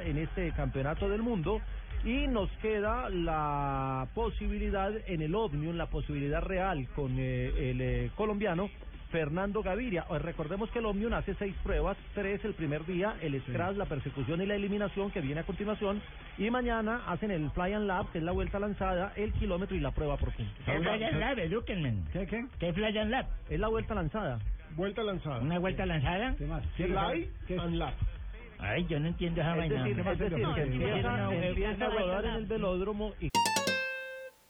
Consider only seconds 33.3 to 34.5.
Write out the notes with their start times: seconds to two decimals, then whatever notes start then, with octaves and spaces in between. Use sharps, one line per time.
33.35 A#5
33.45 A5
33.56 C#5
33.67 C5